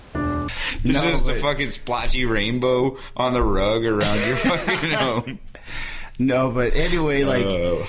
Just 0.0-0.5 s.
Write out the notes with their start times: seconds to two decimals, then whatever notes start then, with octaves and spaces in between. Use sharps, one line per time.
0.15 E1 D2 D3 D4